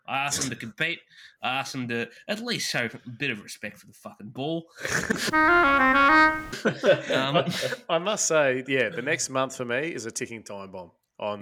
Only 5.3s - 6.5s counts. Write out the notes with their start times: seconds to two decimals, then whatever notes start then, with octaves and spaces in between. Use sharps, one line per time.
5.33 D#4
5.49 F4
5.64 C#4
5.79 C4
5.94 C#4
6.09 D#4